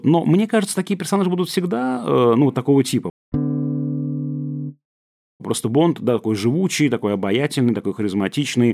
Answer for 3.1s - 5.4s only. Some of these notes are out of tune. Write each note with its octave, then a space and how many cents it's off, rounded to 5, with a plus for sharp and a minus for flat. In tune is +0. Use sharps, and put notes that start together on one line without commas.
D3 +0 B3 +40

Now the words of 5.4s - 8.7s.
Просто Бонд, да, такой живучий, такой обаятельный, такой харизматичный.